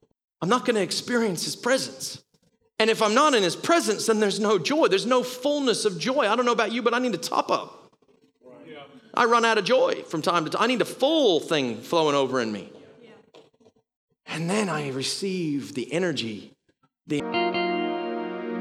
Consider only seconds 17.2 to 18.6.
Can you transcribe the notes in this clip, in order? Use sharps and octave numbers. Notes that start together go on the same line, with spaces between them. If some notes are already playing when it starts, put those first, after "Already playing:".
Already playing: F#3 A#3 D#4 A#4
F4
F4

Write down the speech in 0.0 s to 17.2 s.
I'm not going to experience His presence. And if I'm not in His presence, then there's no joy. There's no fullness of joy. I don't know about you, but I need to top up. I run out of joy from time to time. I need a full thing flowing over in me. And then I receive the energy, the